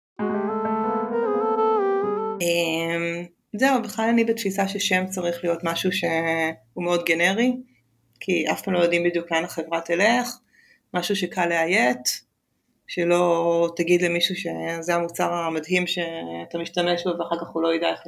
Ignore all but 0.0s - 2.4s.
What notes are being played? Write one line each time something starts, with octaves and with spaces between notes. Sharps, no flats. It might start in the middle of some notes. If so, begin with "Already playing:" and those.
G#3 F#4
G#3
A3 G4
A3 A4
A3
B3
A#3
B3 A#4
C4 G#4
A#3
A4
A4
G4
G3 G#4
A4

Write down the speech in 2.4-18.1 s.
זהו, בכלל אני בתפיסה ששם צריך להיות משהו שהוא מאוד גנרי. כי אף פעם לא יודעים בדיוק לאן החברה תלך, משהו שקל לאיית, שלא תגיד למישהו שזה המוצר המדהים שאתה משתמש בו ואחר כך הוא לא ידע איך